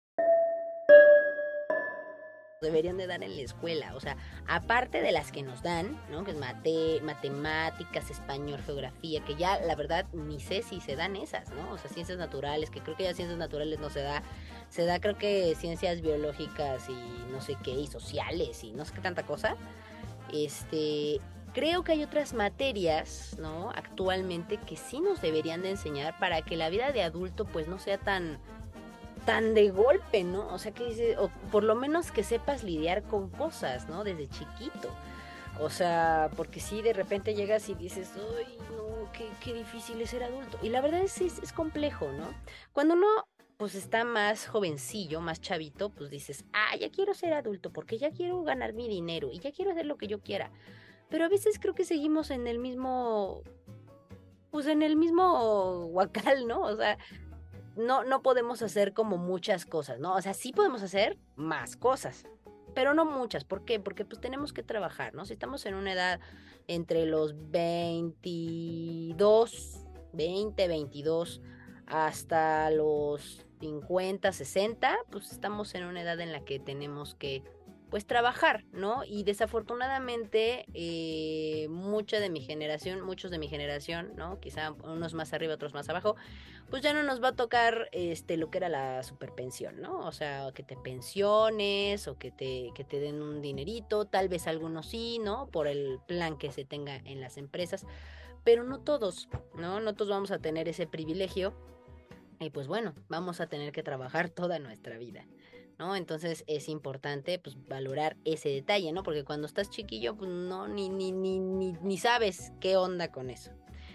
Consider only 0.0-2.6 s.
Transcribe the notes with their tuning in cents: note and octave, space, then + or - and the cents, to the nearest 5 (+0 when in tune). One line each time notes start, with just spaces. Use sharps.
E5 +20
D5 +10
D#5 +10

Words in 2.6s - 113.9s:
deberían de dar en la escuela. O sea, aparte de las que nos dan, ¿no? Que es mate, matemáticas, español, geografía, que ya la verdad ni sé si se dan esas, ¿no? O sea, ciencias naturales, que creo que ya ciencias naturales no se da. Se da creo que ciencias biológicas y no sé qué, y sociales y no sé qué tanta cosa. Este, Creo que hay otras materias, ¿no? Actualmente que sí nos deberían de enseñar para que la vida de adulto pues no sea tan tan de golpe, ¿no? O sea, que o por lo menos que sepas lidiar con cosas, ¿no? Desde chiquito. O sea, porque si de repente llegas y dices, ay, no, qué, qué difícil es ser adulto. Y la verdad es, es, es complejo, ¿no? Cuando uno pues está más jovencillo, más chavito, pues dices, ah, ya quiero ser adulto porque ya quiero ganar mi dinero y ya quiero hacer lo que yo quiera. Pero a veces creo que seguimos en el mismo, pues en el mismo huacal, ¿no? O sea, no, no podemos hacer como muchas cosas, ¿no? O sea, sí podemos hacer más cosas, pero no muchas. ¿Por qué? Porque pues tenemos que trabajar, ¿no? Si estamos en una edad entre los 22, 20, 22 hasta los 50, 60, pues estamos en una edad en la que tenemos que pues trabajar, ¿no? Y desafortunadamente eh, mucha de mi generación, muchos de mi generación, ¿no? Quizá unos más arriba, otros más abajo, pues ya no nos va a tocar este lo que era la superpensión, ¿no? O sea, que te pensiones o que te, que te den un dinerito, tal vez algunos sí, ¿no? Por el plan que se tenga en las empresas, pero no todos, ¿no? No todos vamos a tener ese privilegio. Y pues bueno, vamos a tener que trabajar toda nuestra vida. ¿no? Entonces es importante pues valorar ese detalle, ¿no? Porque cuando estás chiquillo, pues no, ni, ni, ni, ni, sabes qué onda con eso.